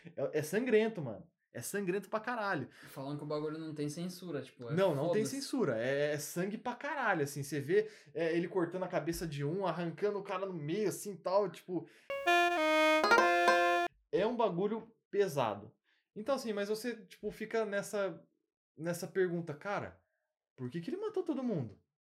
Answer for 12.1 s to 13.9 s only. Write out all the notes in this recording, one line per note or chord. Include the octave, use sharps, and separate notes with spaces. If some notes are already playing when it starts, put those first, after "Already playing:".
Already playing: C#5
F4
F4
D#4
G#4
A#4
F4 C5
C5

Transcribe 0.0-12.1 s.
É, é sangrento, mano. É sangrento pra caralho. Falando que o bagulho não tem censura, tipo. é Não, não tem censura. É, é sangue pra caralho, assim. Você vê é, ele cortando a cabeça de um, arrancando o cara no meio, assim, tal. Tipo,